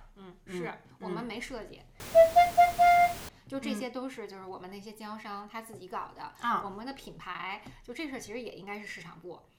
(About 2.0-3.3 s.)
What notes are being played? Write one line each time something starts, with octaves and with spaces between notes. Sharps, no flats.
E5
F5
F5
F5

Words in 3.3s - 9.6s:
就这些都是就是我们那些经销商他自己搞的，啊我们的品牌就这事儿其实也应该是市场部，